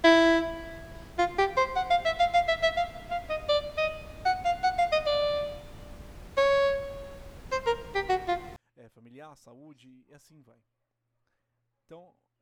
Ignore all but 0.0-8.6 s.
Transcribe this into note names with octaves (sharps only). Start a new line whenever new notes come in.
E4
F4
G4
C5
F#5
F5
E5
F5
F5
E5
E5
F5
F5
D#5
D5
D#5
F#5
F5
F#5
F5
D#5
D5
C#5
C5
A#4
G4
F#4
F4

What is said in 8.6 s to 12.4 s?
é, familiar, saúde e assim vai. Então,